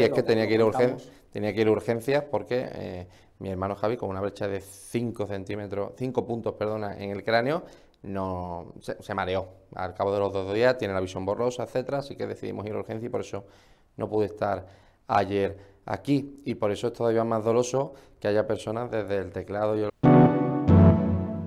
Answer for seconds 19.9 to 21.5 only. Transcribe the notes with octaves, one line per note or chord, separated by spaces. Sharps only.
C#3 E3 B3 D4 F#4
F#2 E3 A3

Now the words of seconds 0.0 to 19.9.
es que tenía que ir a urgencias, tenía que ir a urgencias porque eh, mi hermano Javi, con una brecha de 5 centímetros, 5 puntos, perdona, en el cráneo, no se, mareó. Al cabo de los dos días tiene la visión borrosa, etcétera, así que decidimos ir a urgencia y por eso no pude estar ayer aquí. Y por eso es todavía más doloso que haya personas desde el teclado y el